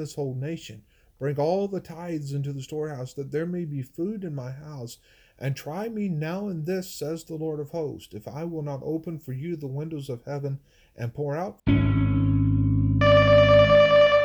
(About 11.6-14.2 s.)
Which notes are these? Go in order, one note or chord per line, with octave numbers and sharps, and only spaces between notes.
G#1 C#4
D5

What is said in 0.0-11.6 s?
this whole nation. Bring all the tithes into the storehouse, that there may be food in my house. And try me now in this, says the Lord of hosts, if I will not open for you the windows of heaven and pour out